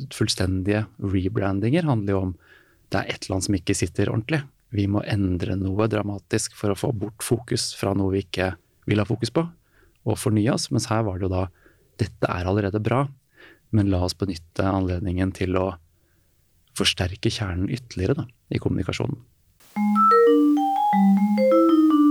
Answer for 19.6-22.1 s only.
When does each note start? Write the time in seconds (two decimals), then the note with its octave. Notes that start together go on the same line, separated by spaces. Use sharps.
19.76 G#3
19.96 E6
20.11 A#4
20.27 D4
20.57 G5
20.76 G#5
20.93 G3
21.17 G#3
21.38 C5
21.52 E4
21.69 D#4
21.91 D4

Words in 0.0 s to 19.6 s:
fullstendige rebrandinger handler jo om det er et eller annet som ikke sitter ordentlig. Vi må endre noe dramatisk for å få bort fokus fra noe vi ikke vil ha fokus på, og fornye oss. Mens her var det jo da dette er allerede bra, men la oss benytte anledningen til å forsterke kjernen ytterligere da, i kommunikasjonen.